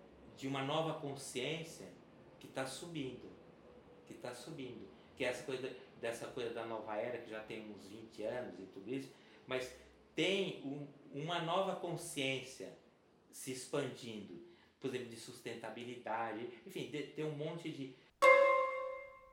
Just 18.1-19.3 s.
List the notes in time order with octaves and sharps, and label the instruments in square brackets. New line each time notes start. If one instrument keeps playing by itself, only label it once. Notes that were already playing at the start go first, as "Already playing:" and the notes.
[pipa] C5 C#5